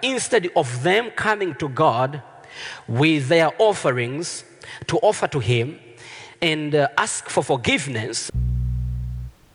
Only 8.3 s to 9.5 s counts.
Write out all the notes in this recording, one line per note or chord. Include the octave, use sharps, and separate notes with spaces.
B1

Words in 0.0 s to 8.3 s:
instead of them coming to God with their offerings to offer to him and uh, ask for forgiveness